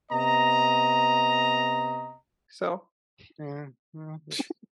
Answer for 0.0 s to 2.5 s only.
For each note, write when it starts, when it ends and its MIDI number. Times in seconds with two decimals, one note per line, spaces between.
0.11 2.15 48
0.11 2.15 59
0.11 2.15 75
0.11 2.15 82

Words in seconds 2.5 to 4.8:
So Yeah, well,